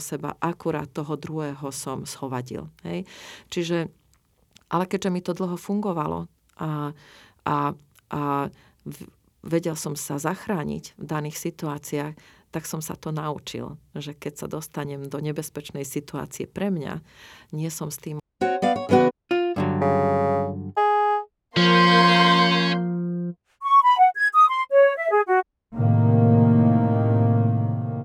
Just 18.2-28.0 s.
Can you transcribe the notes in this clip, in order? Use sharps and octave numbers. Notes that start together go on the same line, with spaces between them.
C4 F#4 C#5
B3 D5 F5
C#5
C#3 E3 B3 D4 F#4
F4
G2 D3 F#3
C#3
G#4
F3 A#3 C#4 C6 G6
C#6
B5
F#5
G#6
D#6
C6
C#5
E5
G#4
F#4
A2 C3 D#3 A#3